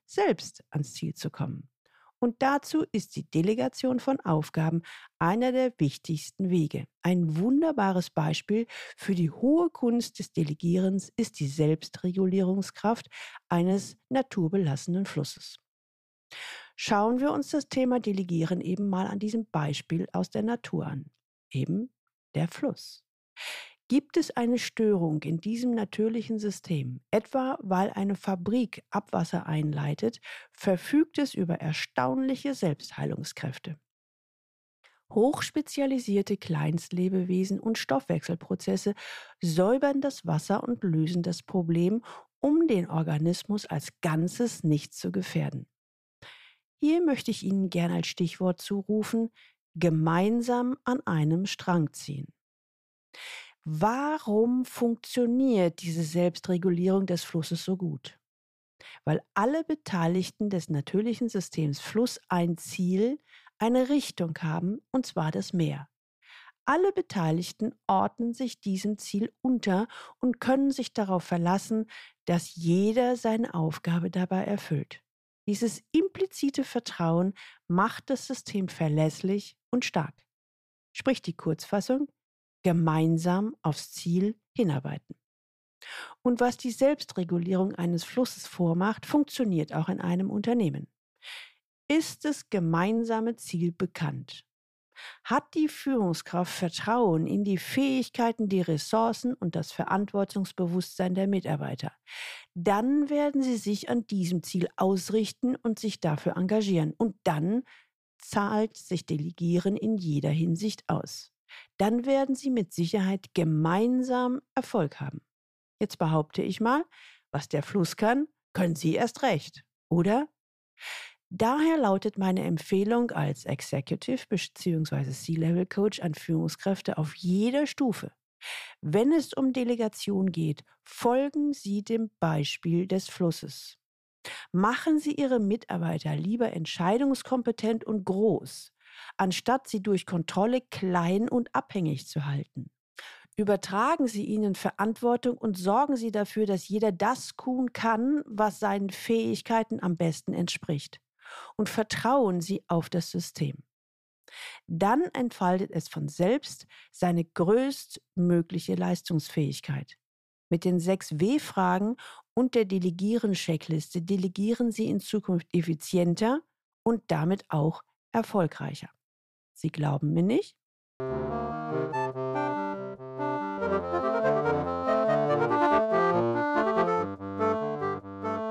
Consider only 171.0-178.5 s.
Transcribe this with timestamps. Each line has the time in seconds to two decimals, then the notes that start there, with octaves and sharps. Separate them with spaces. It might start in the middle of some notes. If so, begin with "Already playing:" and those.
Already playing: C3
171.09 D2
171.29 A#3
171.50 D#3
171.71 C3
171.93 C3 A5
172.14 C3
172.34 D4 G5
172.55 G3
172.77 C3
172.98 C3
173.19 D4
173.40 G3
173.61 F2 A#4
173.71 G4
173.82 C4
173.93 F4
174.03 A3 G4
174.13 A#4
174.24 D3 C5
174.35 G4
174.44 F2 A#4
174.65 C4
174.87 A3 D#5
175.08 D3 D#5
175.29 A#2 D5
175.40 A#4
175.50 D4 G4
175.61 F4
175.71 A3 G4
175.92 F3 G4
176.13 A#2
176.34 D4
176.55 A3 F4
176.66 G4
176.76 F3 G4
176.87 A4
176.97 G2
177.18 G2
177.39 A3 A4
177.61 D3
177.81 G2 G4
178.02 G2
178.23 A3 A4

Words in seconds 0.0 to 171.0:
selbst ans Ziel zu kommen. Und dazu ist die Delegation von Aufgaben einer der wichtigsten Wege. Ein wunderbares Beispiel für die hohe Kunst des Delegierens ist die Selbstregulierungskraft eines naturbelassenen Flusses. Schauen wir uns das Thema Delegieren eben mal an diesem Beispiel aus der Natur an. Eben der Fluss. Gibt es eine Störung in diesem natürlichen System, etwa weil eine Fabrik Abwasser einleitet, verfügt es über erstaunliche Selbstheilungskräfte. Hochspezialisierte Kleinstlebewesen und Stoffwechselprozesse säubern das Wasser und lösen das Problem, um den Organismus als Ganzes nicht zu gefährden. Hier möchte ich Ihnen gern als Stichwort zurufen, gemeinsam an einem Strang ziehen. Warum funktioniert diese Selbstregulierung des Flusses so gut? Weil alle Beteiligten des natürlichen Systems Fluss ein Ziel, eine Richtung haben, und zwar das Meer. Alle Beteiligten ordnen sich diesem Ziel unter und können sich darauf verlassen, dass jeder seine Aufgabe dabei erfüllt. Dieses implizite Vertrauen macht das System verlässlich und stark. Sprich die Kurzfassung, gemeinsam aufs Ziel hinarbeiten. Und was die Selbstregulierung eines Flusses vormacht, funktioniert auch in einem Unternehmen. Ist das gemeinsame Ziel bekannt? Hat die Führungskraft Vertrauen in die Fähigkeiten, die Ressourcen und das Verantwortungsbewusstsein der Mitarbeiter? Dann werden sie sich an diesem Ziel ausrichten und sich dafür engagieren. Und dann zahlt sich Delegieren in jeder Hinsicht aus dann werden Sie mit Sicherheit gemeinsam Erfolg haben. Jetzt behaupte ich mal, was der Fluss kann, können Sie erst recht, oder? Daher lautet meine Empfehlung als Executive bzw. C-Level Coach an Führungskräfte auf jeder Stufe. Wenn es um Delegation geht, folgen Sie dem Beispiel des Flusses. Machen Sie Ihre Mitarbeiter lieber entscheidungskompetent und groß, anstatt sie durch Kontrolle klein und abhängig zu halten. Übertragen Sie ihnen Verantwortung und sorgen Sie dafür, dass jeder das tun kann, was seinen Fähigkeiten am besten entspricht. Und vertrauen Sie auf das System. Dann entfaltet es von selbst seine größtmögliche Leistungsfähigkeit. Mit den sechs W-Fragen und der Delegieren-Checkliste delegieren Sie in Zukunft effizienter und damit auch erfolgreicher. Sie glauben mir nicht?